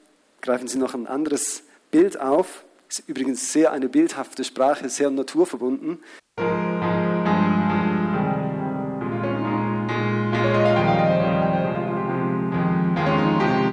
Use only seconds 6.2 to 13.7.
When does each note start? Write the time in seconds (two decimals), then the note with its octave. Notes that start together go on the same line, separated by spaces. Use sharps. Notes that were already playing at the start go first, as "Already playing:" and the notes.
6.37 G#2 F3 G#3 A#4
6.81 G#2 F3 G#3
7.25 G2 F3 G#3 G#4
7.70 G2 F3 G#3
8.13 C3 D#3 G3 G#4
8.57 C3 D#3 G3
9.01 A#2 G#3
9.12 F4
9.23 C#4
9.34 D#4
9.45 A#2 G#3 D#4
9.89 A#2 G#3
10.32 A#2 G#3 F4
10.44 C#5
10.54 D#5
10.65 F5
10.76 F2 D#3 G3 G5
10.87 F5
10.99 D#5
11.10 C5
11.20 F2 D#3 G3 C#5
11.31 D#5
11.42 G5
11.53 C5
11.64 C3 F3 G#3 G#4
11.75 F4
11.86 F4
11.97 G4
12.08 C3 F3 G#3
12.52 F2 D#3 G#3
12.96 F2 D#3 G#3 F4
13.06 C#4
13.18 D#4
13.40 C3 F3 G#3 G4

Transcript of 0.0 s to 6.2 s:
greifen sie noch ein anderes Bild auf ist übrigens sehr eine bildhafte Sprache, sehr naturverbunden,